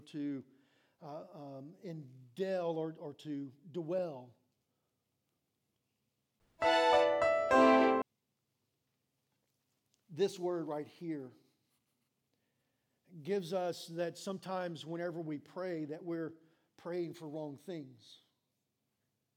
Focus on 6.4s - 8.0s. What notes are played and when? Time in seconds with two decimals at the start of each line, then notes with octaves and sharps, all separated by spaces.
6.62 E4 B4 E5 F#5 A5
6.93 D5
7.22 E5
7.51 A3 C4 E4 G4 C5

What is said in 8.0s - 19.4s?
This word right here gives us that sometimes whenever we pray that we're praying for wrong things.